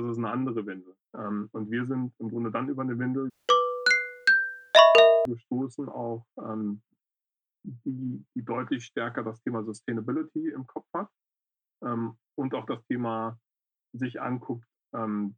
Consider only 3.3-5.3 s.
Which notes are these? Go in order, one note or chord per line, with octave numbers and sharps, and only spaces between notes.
B4 D6
F#6 C7
G6
D#5 E5 B5 C#6
A#4 E5